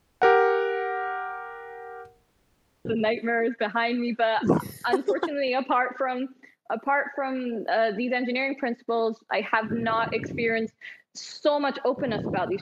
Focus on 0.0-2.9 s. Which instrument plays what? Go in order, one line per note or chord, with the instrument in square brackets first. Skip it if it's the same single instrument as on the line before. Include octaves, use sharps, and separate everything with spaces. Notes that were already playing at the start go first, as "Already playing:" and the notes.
[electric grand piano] G4 A#4 F#5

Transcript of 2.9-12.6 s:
the nightmare is behind me. But unfortunately, apart from apart from uh, these engineering principles, I have not experienced so much openness about these